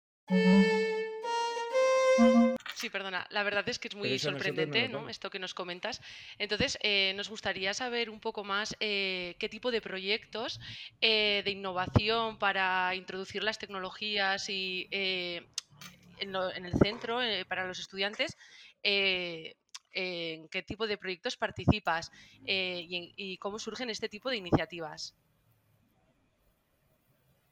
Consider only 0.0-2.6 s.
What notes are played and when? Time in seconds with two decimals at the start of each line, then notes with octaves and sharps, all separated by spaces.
0.30 F#3 A4
0.44 F#3
0.53 G3
1.24 A#4
1.71 C5
2.18 A#3
2.34 A#3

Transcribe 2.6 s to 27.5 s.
Sí, perdona. La verdad es que es muy sorprendente no esto que nos comentas. Entonces, eh, nos gustaría saber un poco más eh, qué tipo de proyectos eh, de innovación para introducir las tecnologías y en, en, el centro para los estudiantes en qué tipo de proyectos participas eh, y, cómo surgen este tipo de iniciativas.